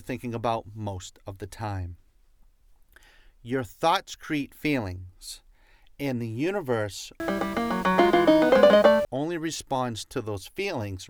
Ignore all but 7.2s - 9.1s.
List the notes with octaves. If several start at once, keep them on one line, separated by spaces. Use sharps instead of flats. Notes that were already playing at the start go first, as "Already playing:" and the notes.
Already playing: E4
G3
G3
A#3
F#3
F#3
G#3 F4
E3 F4
D#4
B3
G#3 C5
D5
G#3 D#5
A3 D5